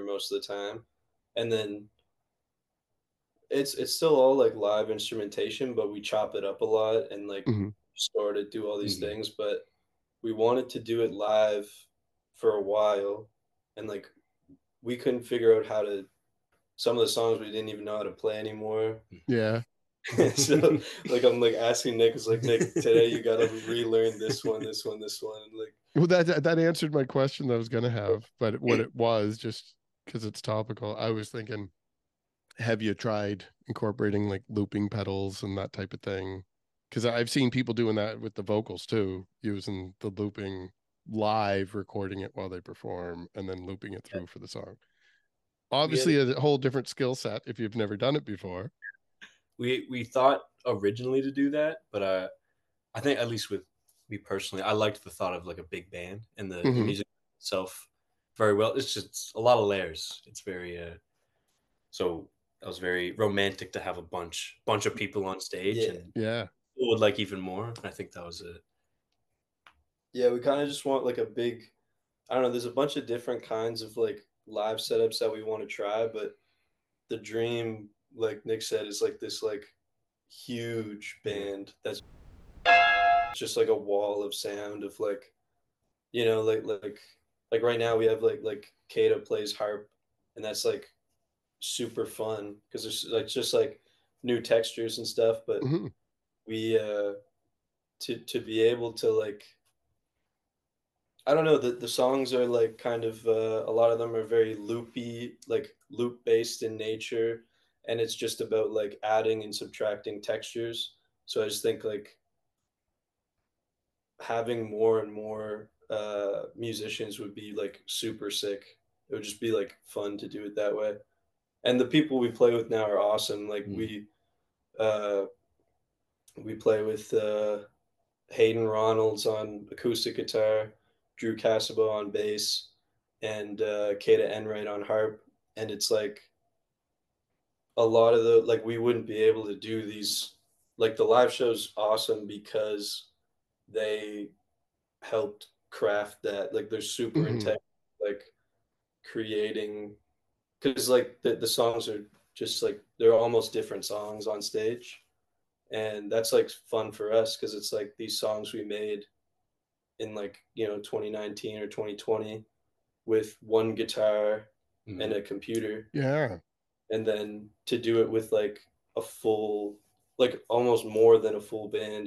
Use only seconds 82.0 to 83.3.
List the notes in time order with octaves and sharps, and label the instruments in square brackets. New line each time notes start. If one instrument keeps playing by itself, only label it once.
[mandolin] F5 G#5 E6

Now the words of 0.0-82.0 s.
most of the time and then it's it's still all like live instrumentation but we chop it up a lot and like mm-hmm. store it do all these mm-hmm. things but we wanted to do it live for a while and like we couldn't figure out how to some of the songs we didn't even know how to play anymore. Yeah. so like I'm like asking Nick, it's like Nick, today you gotta relearn this one, this one, this one. And like well that that answered my question that I was gonna have, but what it was just because it's topical, I was thinking, have you tried incorporating like looping pedals and that type of thing? Because I've seen people doing that with the vocals too, using the looping live recording it while they perform and then looping it through for the song. Obviously, a whole different skill set if you've never done it before. We we thought originally to do that, but uh, I think at least with me personally, I liked the thought of like a big band and the, mm-hmm. the music itself very well. It's just a lot of layers. It's very uh, so that was very romantic to have a bunch bunch of people on stage yeah. and yeah would like even more. I think that was a yeah, we kind of just want like a big, I don't know, there's a bunch of different kinds of like live setups that we want to try, but the dream, like Nick said, is like this like huge band that's